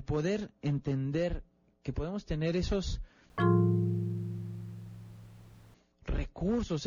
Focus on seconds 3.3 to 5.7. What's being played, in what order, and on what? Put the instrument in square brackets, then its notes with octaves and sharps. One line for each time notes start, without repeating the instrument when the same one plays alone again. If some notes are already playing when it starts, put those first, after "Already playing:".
[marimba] A2 F3 G3 F4 G#4 C6